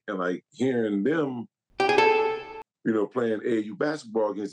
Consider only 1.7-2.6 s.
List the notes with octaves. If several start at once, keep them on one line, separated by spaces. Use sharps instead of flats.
G4
G#4
A4